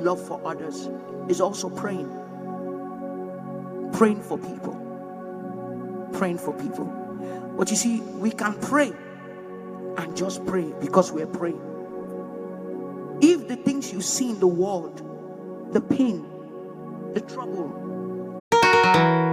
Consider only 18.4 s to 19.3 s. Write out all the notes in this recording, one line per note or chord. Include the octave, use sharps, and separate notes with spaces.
A#4
F#4
A#4
F#3
E3